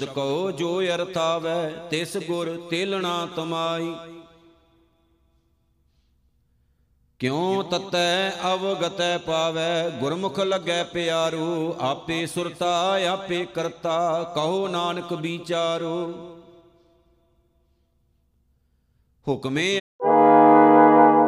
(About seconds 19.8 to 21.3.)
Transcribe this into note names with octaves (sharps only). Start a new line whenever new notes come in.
D#3 A#3 D#4 G#4 B4